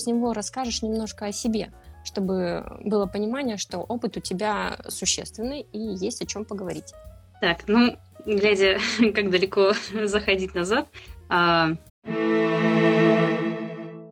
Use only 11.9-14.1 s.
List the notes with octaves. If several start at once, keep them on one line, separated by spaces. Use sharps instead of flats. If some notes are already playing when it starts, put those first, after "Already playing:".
E3 A3 E5